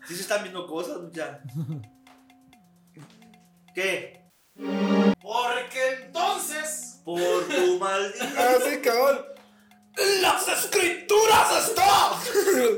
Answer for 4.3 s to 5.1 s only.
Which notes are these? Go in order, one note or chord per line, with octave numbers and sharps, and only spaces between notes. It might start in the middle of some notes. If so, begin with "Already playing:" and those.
G3 G#3 C#4 G4 A#4 A#5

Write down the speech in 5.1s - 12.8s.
Porque entonces. Por tu maldita. Ah, sí, cabrón. ¡Las escrituras están!